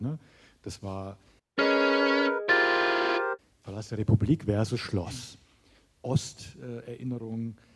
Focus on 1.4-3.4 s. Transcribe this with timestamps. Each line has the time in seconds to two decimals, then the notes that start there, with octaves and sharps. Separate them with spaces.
1.59 C#4 G#4 A#4 B4 D#5 F6
2.49 E4 F4 G4 A#4 C5 A6